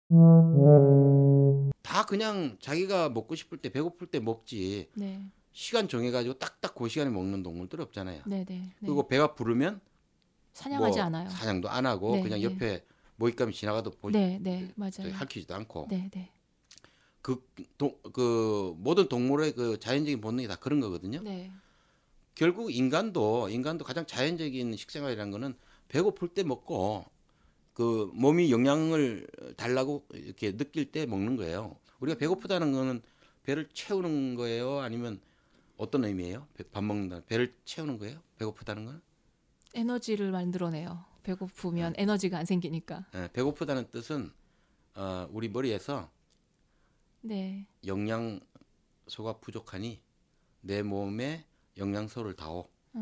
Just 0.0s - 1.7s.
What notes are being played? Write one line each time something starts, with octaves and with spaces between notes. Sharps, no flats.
E3
C#3
D3
C#3